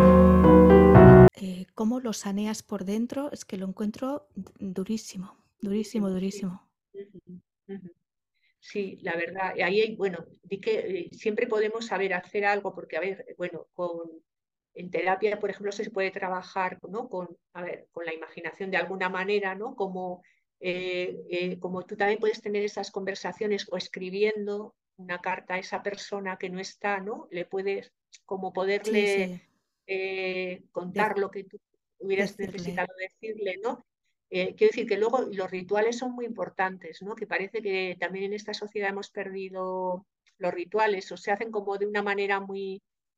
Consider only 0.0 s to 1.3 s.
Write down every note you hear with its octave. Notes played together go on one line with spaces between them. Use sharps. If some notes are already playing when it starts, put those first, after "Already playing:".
Already playing: D#2 D#3 F#3 C5
D#2 D#3 F#3 B4
G4
C2 B2 F#3 F#4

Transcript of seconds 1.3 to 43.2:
Eh, ¿Cómo lo saneas por dentro? Es que lo encuentro durísimo, durísimo, durísimo. Sí, la verdad, ahí, bueno, di que eh, siempre podemos saber hacer algo, porque, a ver, bueno, con, en terapia, por ejemplo, se puede trabajar, ¿no? Con, a ver, con la imaginación de alguna manera, ¿no? Como eh, eh, como tú también puedes tener esas conversaciones o escribiendo una carta a esa persona que no está, ¿no? Le puedes como poderle eh, contar lo que tú hubieras necesitado decirle, ¿no? quiero decir que luego los rituales son muy importantes, ¿no? Que parece que también en esta sociedad hemos perdido los rituales o se hacen como de una manera muy,